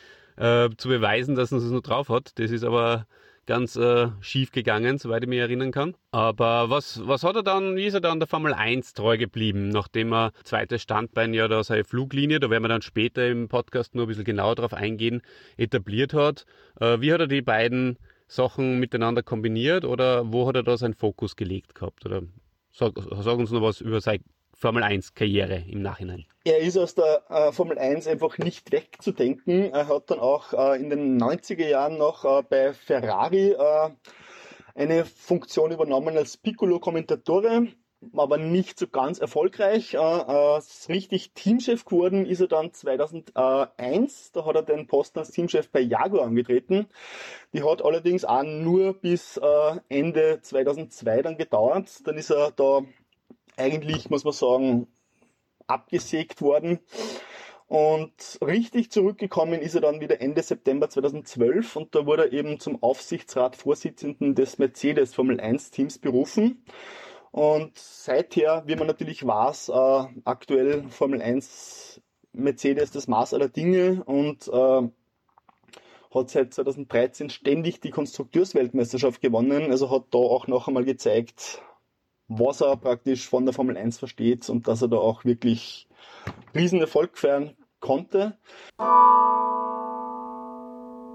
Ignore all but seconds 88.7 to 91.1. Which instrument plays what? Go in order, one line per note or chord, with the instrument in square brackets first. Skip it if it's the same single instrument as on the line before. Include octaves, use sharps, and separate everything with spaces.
[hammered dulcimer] A3 B3 D6